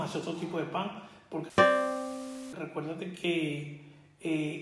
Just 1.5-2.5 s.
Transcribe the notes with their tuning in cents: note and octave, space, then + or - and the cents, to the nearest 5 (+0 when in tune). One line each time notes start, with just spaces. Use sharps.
C4 +0 D5 +0